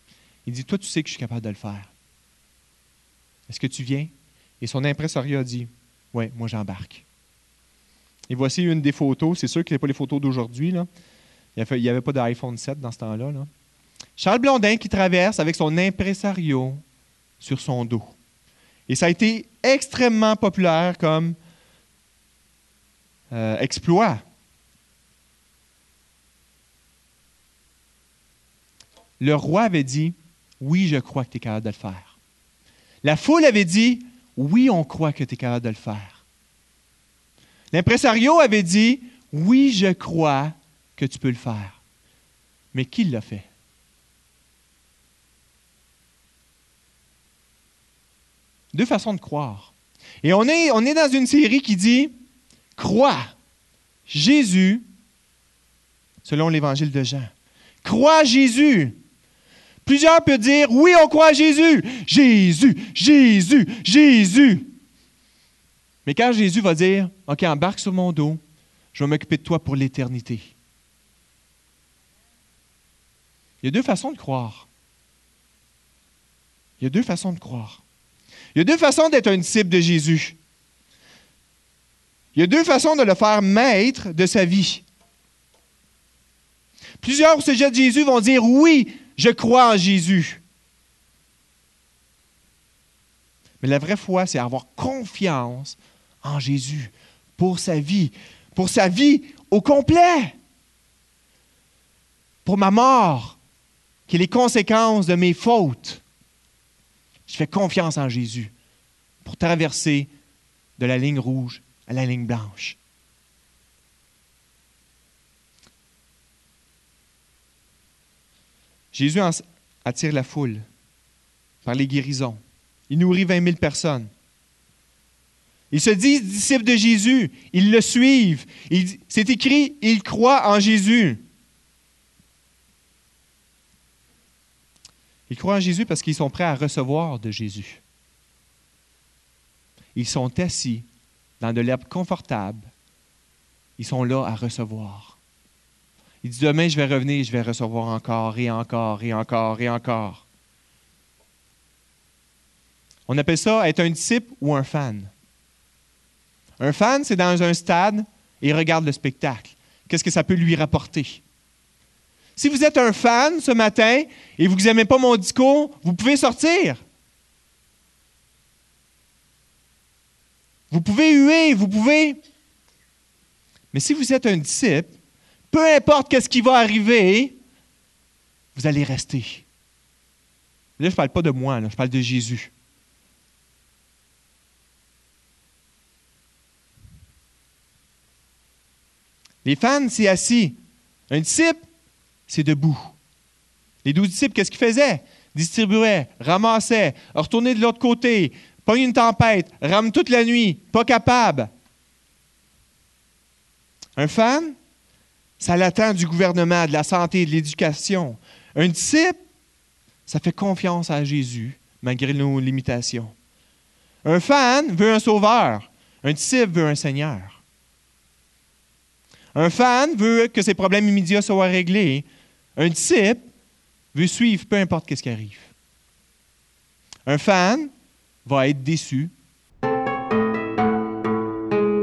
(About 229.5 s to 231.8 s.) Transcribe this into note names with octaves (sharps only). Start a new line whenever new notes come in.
C4 A4
C#5
A2 D#5
E5
A2 F#5
A2
G#3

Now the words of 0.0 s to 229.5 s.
Il dit Toi, tu sais que je suis capable de le faire. Est-ce que tu viens? Et son impresario dit Oui, moi j'embarque. Et voici une des photos. C'est sûr que ce n'est pas les photos d'aujourd'hui. Il n'y avait pas d'iPhone 7 dans ce temps-là. Là. Charles Blondin qui traverse avec son impresario sur son dos. Et ça a été extrêmement populaire comme euh, exploit. Le roi avait dit, oui, je crois que tu es capable de le faire. La foule avait dit, oui, on croit que tu es capable de le faire. L'impresario avait dit, oui, je crois que tu peux le faire. Mais qui l'a fait? Deux façons de croire. Et on est, dans une série qui dit Crois Jésus selon l'évangile de Jean. Crois Jésus. Plusieurs peuvent dire Oui, on croit Jésus. Jésus, Jésus, Jésus. Mais quand Jésus va dire OK, embarque sur mon dos, je vais m'occuper de toi pour l'éternité. Il y a deux façons de croire. Il y a deux façons de croire. Il y a deux façons d'être un disciple de Jésus. Il y a deux façons de le faire maître de sa vie. Plusieurs au sujet de Jésus vont dire Oui, je crois en Jésus. Mais la vraie foi, c'est avoir confiance en Jésus pour sa vie, pour sa vie au complet, pour ma mort, qui est les conséquences de mes fautes. Je fais confiance en Jésus pour traverser de la ligne rouge à la ligne blanche. Jésus attire la foule par les guérisons. Il nourrit 20 000 personnes. Ils se disent disciples de Jésus. Ils le suivent. C'est écrit, ils croient en Jésus. Ils croient en Jésus parce qu'ils sont prêts à recevoir de Jésus. Ils sont assis dans de l'herbe confortable. Ils sont là à recevoir. Ils disent demain, je vais revenir, je vais recevoir encore et encore et encore et encore. On appelle ça être un disciple ou un fan. Un fan, c'est dans un stade et il regarde le spectacle. Qu'est-ce que ça peut lui rapporter? Si vous êtes un fan ce matin et vous n'aimez pas mon discours, vous pouvez sortir. Vous pouvez huer, vous pouvez. Mais si vous êtes un disciple, peu importe qu'est-ce qui va arriver, vous allez rester. Là, je ne parle pas de moi, je parle de Jésus. Les fans, c'est assis. Un disciple, c'est debout. Les douze disciples, qu'est-ce qu'ils faisaient? Distribuaient, ramassaient, retournaient de l'autre côté, pas une tempête, rame toute la nuit, pas capable. Un fan, ça l'attend du gouvernement, de la santé, de l'éducation. Un disciple, ça fait confiance à Jésus, malgré nos limitations. Un fan veut un sauveur. Un disciple veut un Seigneur. Un fan veut que ses problèmes immédiats soient réglés. Un disciple veut suivre peu importe ce qui arrive. Un fan va être déçu